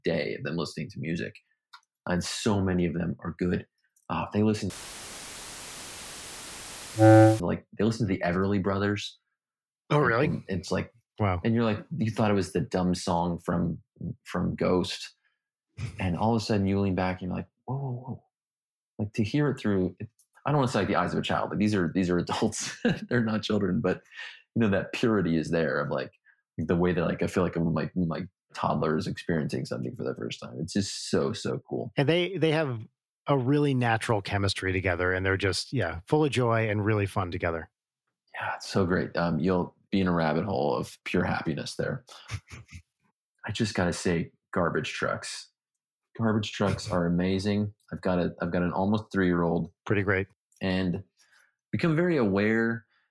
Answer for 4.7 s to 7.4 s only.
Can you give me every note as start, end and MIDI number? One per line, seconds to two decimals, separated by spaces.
6.98 7.33 45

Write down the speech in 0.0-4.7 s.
day of them listening to music. And so many of them are good. Uh, they listen